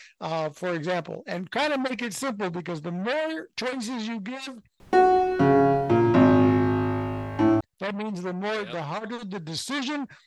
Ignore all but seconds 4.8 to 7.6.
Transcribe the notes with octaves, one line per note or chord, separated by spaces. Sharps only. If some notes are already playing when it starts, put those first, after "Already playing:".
F#4
C#3
A#2
G#1
A2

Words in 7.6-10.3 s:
that means the more, yep. the harder the decision.